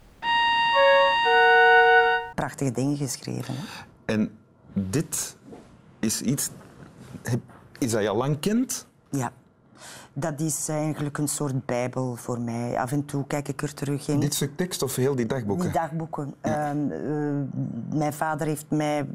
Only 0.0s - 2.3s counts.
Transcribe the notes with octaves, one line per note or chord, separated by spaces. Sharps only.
A#5
C#5
A#4 F#5